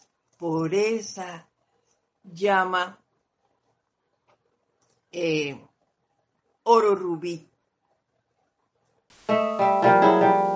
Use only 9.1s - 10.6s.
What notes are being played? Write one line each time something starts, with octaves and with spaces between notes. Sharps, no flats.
A3 D#5 E5
G3 E5
F3 G3 A#3
F#3 E4 G#4
F3 G3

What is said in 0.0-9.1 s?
por esa llama eh, oro rubí